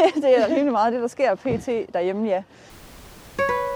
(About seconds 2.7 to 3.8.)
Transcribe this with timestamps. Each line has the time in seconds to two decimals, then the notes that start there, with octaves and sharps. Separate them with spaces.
3.39 C#5
3.49 B4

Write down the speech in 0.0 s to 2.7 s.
det, det er rimelig meget det, der sker pt. derhjemme, ja.